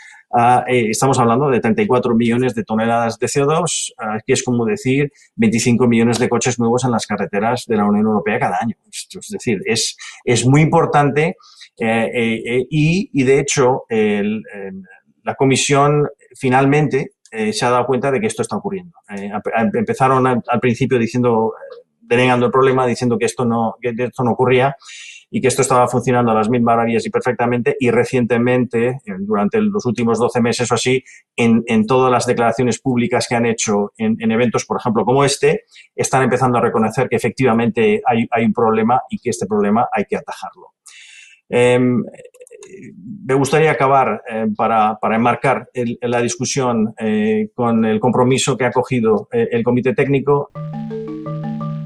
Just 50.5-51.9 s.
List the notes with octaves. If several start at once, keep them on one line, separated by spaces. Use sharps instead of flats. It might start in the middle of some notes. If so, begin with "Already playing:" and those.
D#3
A3
A4
D#4
D#3
A3
D#3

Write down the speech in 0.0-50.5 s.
uh, eh, estamos hablando de 34 millones de toneladas de CO2, que es como decir 25 millones de coches nuevos en las carreteras de la Unión Europea cada año. Es decir, es, es muy importante eh, y, y, de hecho, el la comisión finalmente eh, se ha dado cuenta de que esto está ocurriendo. Eh, empezaron al, principio diciendo, eh, denegando el problema, diciendo que esto, no, que esto no ocurría y que esto estaba funcionando a las mil maravillas y perfectamente y recientemente, durante los últimos 12 meses o así, en, en todas las declaraciones públicas que han hecho en, en, eventos, por ejemplo, como este, están empezando a reconocer que efectivamente hay, hay un problema y que este problema hay que atajarlo. Em, me gustaría acabar eh, para, para, enmarcar la discusión eh, con el compromiso que ha cogido eh, el Comité Técnico.